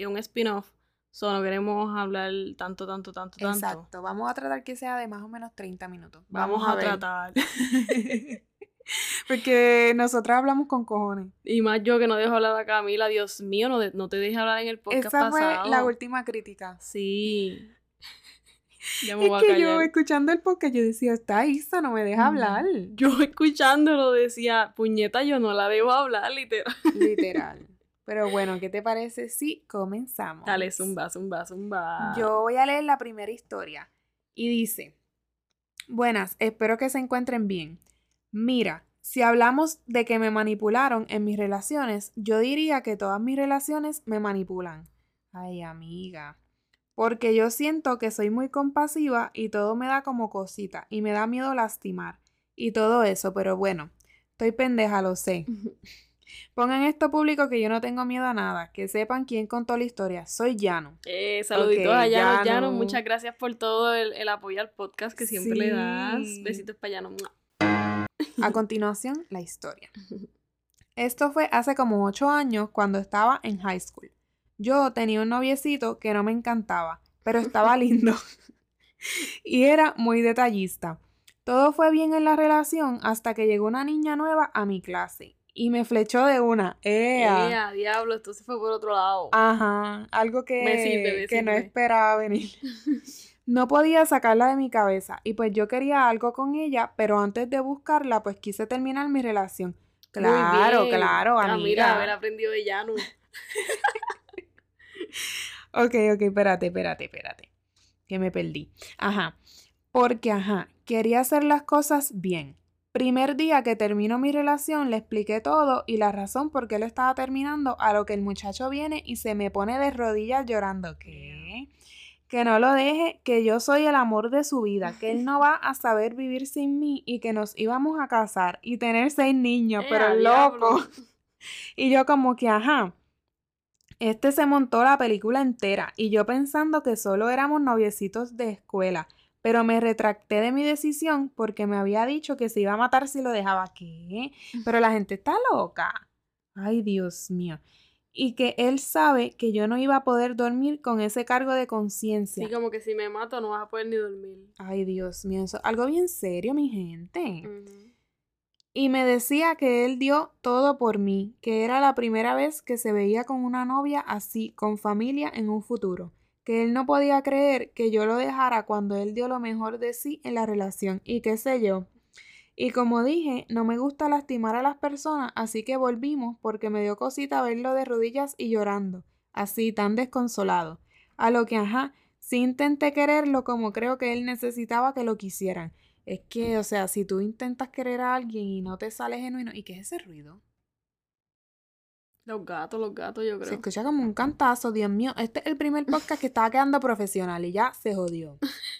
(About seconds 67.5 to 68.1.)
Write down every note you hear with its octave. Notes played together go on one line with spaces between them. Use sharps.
G#2